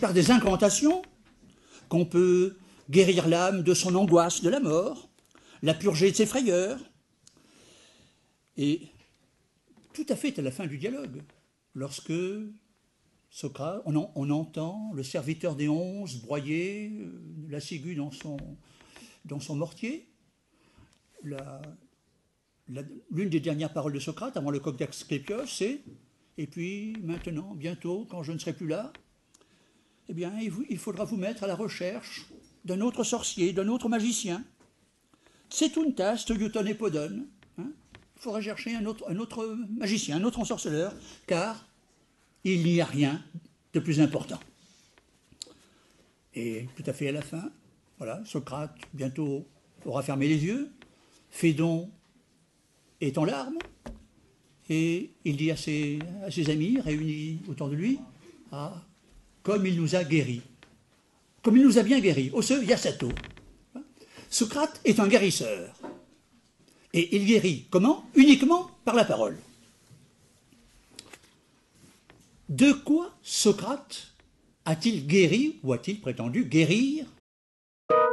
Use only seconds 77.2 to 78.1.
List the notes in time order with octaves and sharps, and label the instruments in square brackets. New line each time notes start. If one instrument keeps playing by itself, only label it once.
[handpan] A#4 B4 [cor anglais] D#5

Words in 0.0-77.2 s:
par des incantations qu'on peut guérir l'âme de son angoisse de la mort, la purger de ses frayeurs. Et tout à fait à la fin du dialogue, lorsque Socrate, on, entend le serviteur des onze broyer euh, la ciguë dans son, dans son mortier. L'une des dernières paroles de Socrate avant le coq d'Asclépios, c'est Et puis maintenant, bientôt, quand je ne serai plus là, eh bien, il faudra vous mettre à la recherche d'un autre sorcier, d'un autre magicien. C'est une tasse, Yuton et Podon. Hein. il faudra chercher un autre, magicien, un autre ensorceleur, car il n'y a rien de plus important. Et tout à fait à la fin, voilà, Socrate bientôt aura fermé les yeux, Phédon est en larmes, et il dit à ses, à ses amis réunis autour de lui, ah, comme il nous a guéris comme il nous a bien guéris, Ose Yasato. Socrate est un guérisseur. Et il guérit comment? Uniquement par la parole. De quoi Socrate a-t-il guéri ou a-t-il prétendu guérir